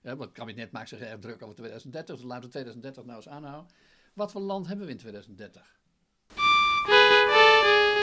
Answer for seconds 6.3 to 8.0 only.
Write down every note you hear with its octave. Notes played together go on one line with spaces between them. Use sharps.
D6
G#4 B4
A4 D5
G#4